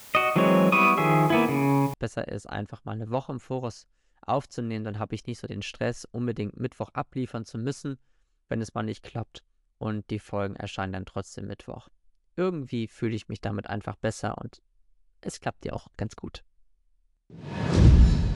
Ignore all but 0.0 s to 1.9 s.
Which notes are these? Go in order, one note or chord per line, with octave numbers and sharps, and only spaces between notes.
F#4 D#5
E3 F#3 G#3 C4 C#5
G3 B3 E4 C#6 D#6
D#3 F3 G#4 E5
A#3 B3 E4
C#3